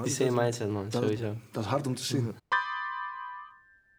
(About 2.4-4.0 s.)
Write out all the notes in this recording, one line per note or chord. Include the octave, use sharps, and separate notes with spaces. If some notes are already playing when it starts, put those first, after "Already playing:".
B5 C6 D6 D#6 G6 A6